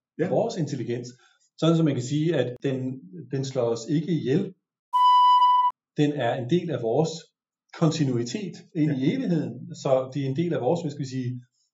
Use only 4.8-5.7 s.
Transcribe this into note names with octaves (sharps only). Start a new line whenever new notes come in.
B5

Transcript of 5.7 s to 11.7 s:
Den er en del af vores kontinuitet ind i evigheden. Så det er en del af vores, hvad skal vi sige,